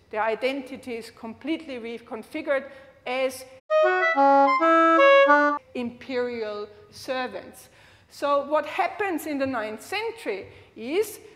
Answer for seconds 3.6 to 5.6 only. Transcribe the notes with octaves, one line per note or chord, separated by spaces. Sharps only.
D#5
F#4
E5
C#4
C6
E4
C#5
D4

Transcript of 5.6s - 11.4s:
imperial servants. So, what happens in the 9th century is